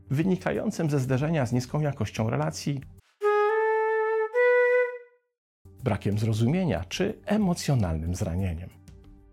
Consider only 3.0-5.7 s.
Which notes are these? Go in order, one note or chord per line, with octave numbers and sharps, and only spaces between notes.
G#4
A4
B4